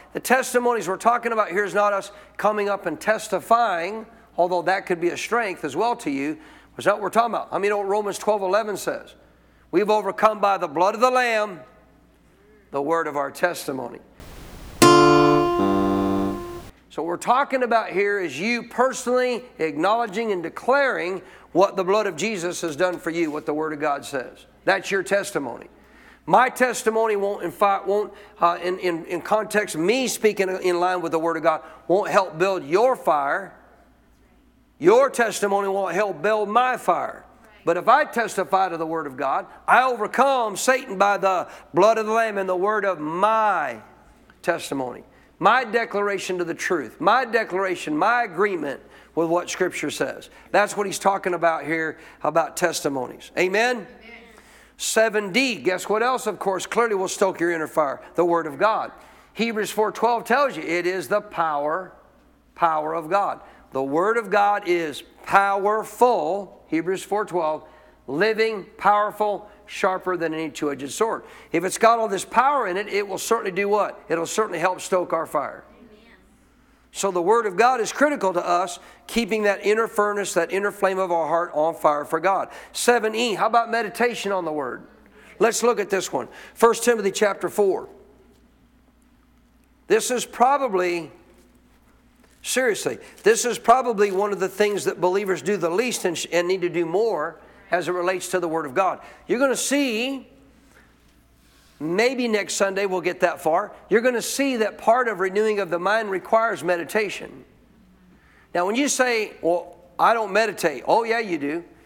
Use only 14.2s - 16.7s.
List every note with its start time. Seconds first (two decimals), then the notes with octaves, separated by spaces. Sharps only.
14.82 D3 F4
15.59 G2